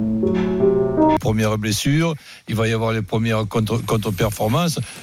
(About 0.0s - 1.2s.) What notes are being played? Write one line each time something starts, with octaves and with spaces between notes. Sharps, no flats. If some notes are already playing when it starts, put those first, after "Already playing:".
Already playing: A2
F#3
C3
D#4